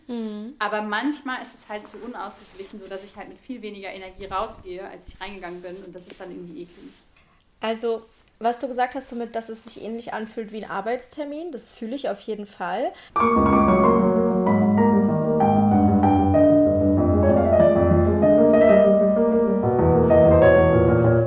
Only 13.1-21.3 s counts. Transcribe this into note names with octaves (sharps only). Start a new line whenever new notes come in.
D6
A#3 C#6
C#2
C#6
C#2 D6
F#3 C#6
A#3 C6
F#3
A#3
F#3
G#2 B5
G#2
A#3 A#5
G3
D#3
A#3
G#2 G5
G#2
G2 F#5
G2
G2 G5
G2
D3 D#5
D3
G2
G2
F2
G#3
C#5
F2 D5
F5
G#3 E5
D#5
F3 D5
F2
F3
G#3
D3 D#5
A#3
A#3 D#5
E5
G3 D#5
G3
G3
A#3
A#3
G3
B2
E2
A#3
E2 D#5
E2
C5
B2 C#5
E2
A#2
A#2
A#2 C#5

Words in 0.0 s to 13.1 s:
Mhm. Aber manchmal ist es halt so unausgeglichen, so dass ich halt mit viel weniger Energie rausgehe, als ich reingegangen bin und das ist dann irgendwie eklig. Also, was du gesagt hast, damit, dass es sich ähnlich anfühlt wie ein Arbeitstermin, das fühle ich auf jeden Fall.